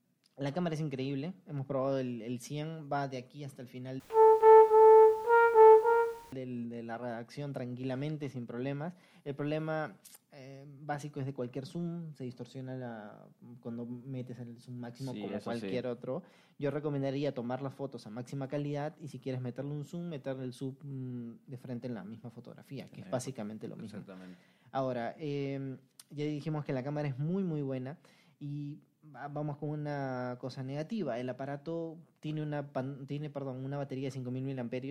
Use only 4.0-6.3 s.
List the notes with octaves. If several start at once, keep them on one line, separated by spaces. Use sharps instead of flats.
A4
A4
A4
A#4
A4
A#4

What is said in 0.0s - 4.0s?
la cámara es increíble, hemos probado el, el 100, va de aquí hasta el final